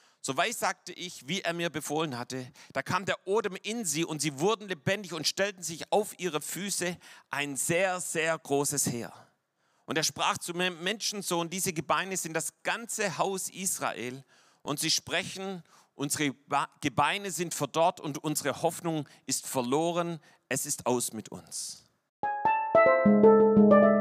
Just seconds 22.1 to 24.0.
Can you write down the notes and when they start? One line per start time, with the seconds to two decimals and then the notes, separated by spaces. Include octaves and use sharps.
22.23 G#5
22.45 A5
22.75 E5
22.86 C5
23.05 G#3
23.23 A4
23.40 A4
23.57 G#3
23.71 D5
23.83 E5